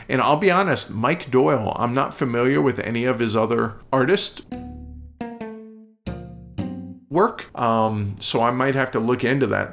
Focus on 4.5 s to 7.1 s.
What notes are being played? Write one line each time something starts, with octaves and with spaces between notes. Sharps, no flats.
D1 B3
A#3
A3
C#2 A#2 F3
G2 F#3 B3 C4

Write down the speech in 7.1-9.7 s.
work, um, so I might have to look into that.